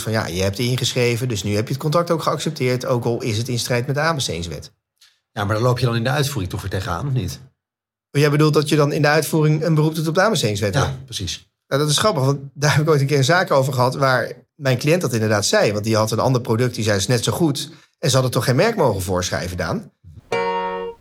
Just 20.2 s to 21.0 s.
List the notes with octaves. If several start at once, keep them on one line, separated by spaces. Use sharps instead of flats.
F#3 A#4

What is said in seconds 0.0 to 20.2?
Van ja, je hebt ingeschreven, dus nu heb je het contract ook geaccepteerd. Ook al is het in strijd met de aanbestedingswet. Ja, maar dan loop je dan in de uitvoering toch weer tegenaan, of niet? Jij bedoelt dat je dan in de uitvoering een beroep doet op de aanbestedingswet? Ja, precies. Nou, dat is grappig, want daar heb ik ooit een keer een zaak over gehad... waar mijn cliënt dat inderdaad zei. Want die had een ander product, die zei is net zo goed. En ze hadden toch geen merk mogen voorschrijven, Daan?